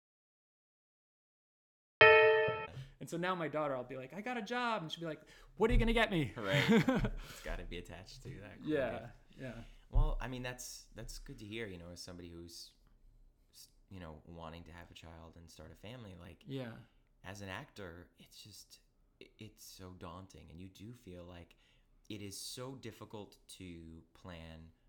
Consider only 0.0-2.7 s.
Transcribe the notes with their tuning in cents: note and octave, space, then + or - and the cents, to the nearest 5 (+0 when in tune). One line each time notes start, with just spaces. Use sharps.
A4 +0 D#5 +0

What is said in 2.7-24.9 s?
yeah. And so now my daughter, I'll be like, I got a job. And she'll be like, what are you going to get me? Right. it's got to be attached to that. cool Yeah. gift. Yeah. Well, I mean, that's that's good to hear. You know, as somebody who's, you know, wanting to have a child and start a family, like Yeah. as an actor, it's just it's so daunting, and you do feel like it is so difficult to plan